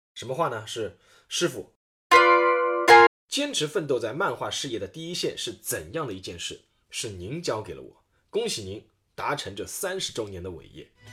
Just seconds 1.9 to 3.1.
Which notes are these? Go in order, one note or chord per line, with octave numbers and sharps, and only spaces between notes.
F4 B4 D5
F4 A#4 F5 G#5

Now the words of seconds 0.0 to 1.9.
什么话呢？是师傅